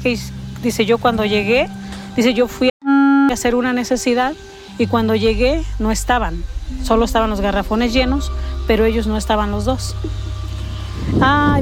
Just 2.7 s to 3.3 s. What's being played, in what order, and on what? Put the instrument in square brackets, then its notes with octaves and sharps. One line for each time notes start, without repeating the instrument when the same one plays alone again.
[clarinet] C#4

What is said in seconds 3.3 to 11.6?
a hacer una necesidad y cuando llegué no estaban. Solo estaban los garrafones llenos, pero ellos no estaban los dos. Ah,